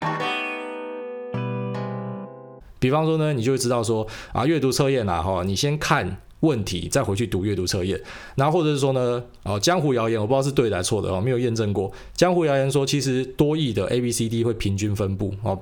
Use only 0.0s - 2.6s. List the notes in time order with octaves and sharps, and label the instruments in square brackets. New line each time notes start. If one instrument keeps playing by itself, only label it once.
[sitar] D#2 [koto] G3 A3 F#4 [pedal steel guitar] D#4
[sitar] B3 [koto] G4 A4 C#5
[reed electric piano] B2 [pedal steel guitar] G3 B4 [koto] E4
[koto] C3 G#3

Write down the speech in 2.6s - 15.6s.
比方说呢，你就会知道说啊，阅读测验啊，哈，你先看问题，再回去读阅读测验。然后或者是说呢，哦，江湖谣言，我不知道是对的还是错的哦，没有验证过。江湖谣言说，其实多译的 A、B、C、D 会平均分布哦。